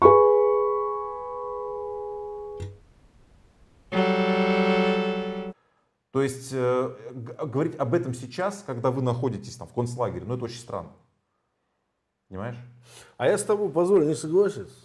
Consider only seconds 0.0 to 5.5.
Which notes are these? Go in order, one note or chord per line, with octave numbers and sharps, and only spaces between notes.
G#4 B4 B5 C#6
F#3 G3 A4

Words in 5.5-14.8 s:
То есть э, говорить об этом сейчас, когда вы находитесь там в концлагере, ну это очень странно. Понимаешь? А я с тобой позволю не согласиться.